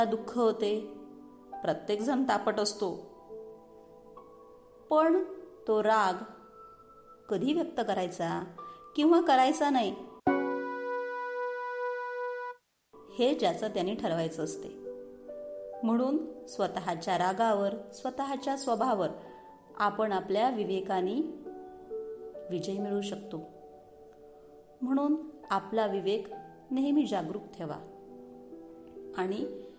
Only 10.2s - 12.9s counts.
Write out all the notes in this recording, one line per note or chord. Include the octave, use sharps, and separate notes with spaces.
C#4 F#4 B4 F#5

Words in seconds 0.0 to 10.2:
दुःख होते प्रत्येकजण तापट असतो. पण तो राग कधी व्यक्त करायचा किंवा करायचा नाही